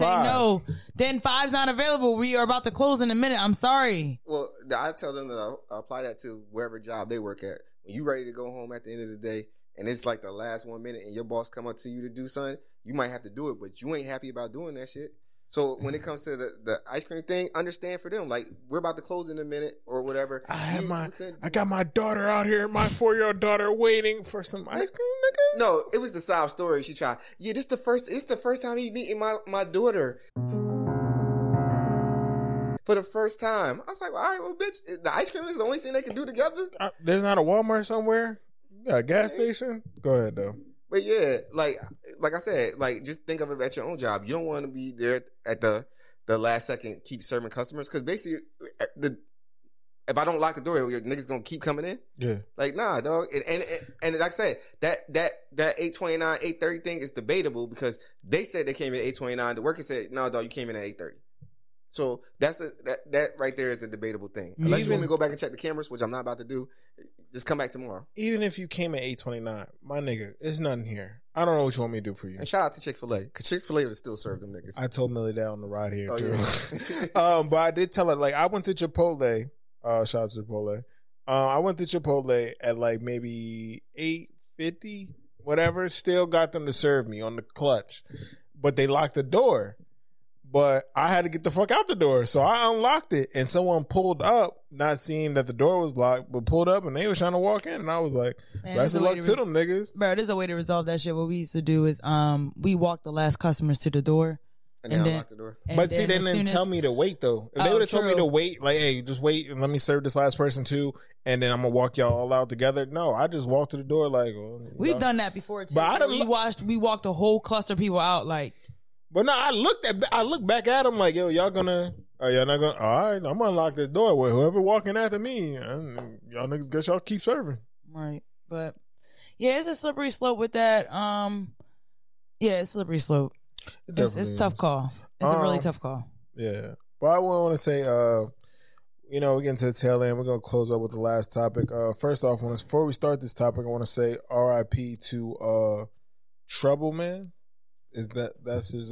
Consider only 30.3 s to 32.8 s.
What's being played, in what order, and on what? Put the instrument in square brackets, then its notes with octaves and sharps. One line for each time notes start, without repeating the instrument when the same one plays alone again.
[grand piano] B2
G#3
C4
C#2
B2
G#3
C4
C#2
B2
G#3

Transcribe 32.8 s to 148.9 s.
for the first time. I was like, all right, well, bitch, the ice cream is the only thing they can do together. Uh, there's not a Walmart somewhere. A gas station. Go ahead though. But yeah, like like I said, like just think of it at your own job. You don't want to be there at the the last second, keep serving customers because basically, uh, the if I don't lock the door, your niggas gonna keep coming in. Yeah. Like nah, dog. And and, and like I said, that that that eight twenty nine, eight thirty thing is debatable because they said they came in eight twenty nine. The worker said, no, dog, you came in at eight thirty. So that's a that that right there is a debatable thing. Unless you want me to go back and check the cameras, which I'm not about to do, just come back tomorrow. Even if you came at eight twenty nine, my nigga, it's nothing here. I don't know what you want me to do for you. And shout out to Chick Fil A because Chick Fil A would still serve them niggas. I told Millie that on the ride here Oh, too. yeah. um, but I did tell her like I went to Chipotle. Uh, shout out to Chipotle. Uh, I went to Chipotle at like maybe eight fifty, whatever. Still got them to serve me on the clutch, but they locked the door. But I had to get the fuck out the door, so I unlocked it, and someone pulled up, not seeing that the door was locked, but pulled up, and they was trying to walk in, and I was like, Man, "Best there's of a way luck to to them niggas." Bro, there's a way to resolve that shit. What we used to do is, um, we walk the last customers to the door. and then And I then- locked the door. But see, then they didn't soon tell as- me to wait though. If they Oh, would have told me to wait, like, hey, just wait and let me serve this last person too, and then I'm gonna walk y'all all out together. No, I just walked to the door like, well, We've y'all- done that before too. But I done we look- watched, we walked a whole cluster of people out. Like, But no, I looked at, I looked back at him like, yo, y'all gonna, are y'all not gonna? All right, I'm gonna lock this door. Well, whoever walking after me, and y'all niggas guess y'all keep serving. right? But yeah, it's a slippery slope with that. Um, yeah, it's slippery slope. It It's, it's a is. tough call. It's a really Um, tough call. Yeah. But I want to say, uh, you know, we get into the tail end. We're going to close up with the last topic. Uh, first off, before we start this topic, I want to say RIP to uh, Trouble Man. Is that that's his